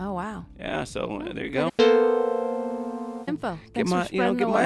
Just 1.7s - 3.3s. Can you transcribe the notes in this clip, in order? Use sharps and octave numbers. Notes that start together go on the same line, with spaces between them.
A#3 B3 A4 C5